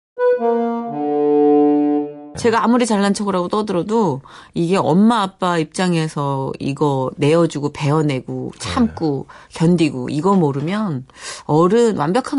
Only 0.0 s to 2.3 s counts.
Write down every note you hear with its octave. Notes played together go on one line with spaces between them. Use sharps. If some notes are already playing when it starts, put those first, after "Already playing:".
B4
A#3
D3